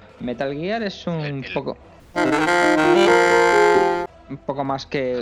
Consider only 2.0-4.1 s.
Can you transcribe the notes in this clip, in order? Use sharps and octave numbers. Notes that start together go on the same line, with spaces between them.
F3 D#4
C3
D3
D#3
F3
D#4
D#3
F4
G3
F3 A#4
A#4
G#4
G4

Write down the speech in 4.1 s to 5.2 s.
un poco más que.